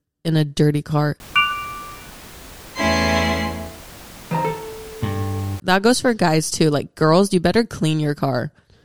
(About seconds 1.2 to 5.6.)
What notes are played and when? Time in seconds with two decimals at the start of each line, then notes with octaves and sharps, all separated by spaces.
1.36 D6 F#6 D7 F7
2.76 E2 A3 C#4 E4 C6
4.31 D#3 C5 A#5
4.45 A4
5.02 G2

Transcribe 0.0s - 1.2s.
in a dirty car.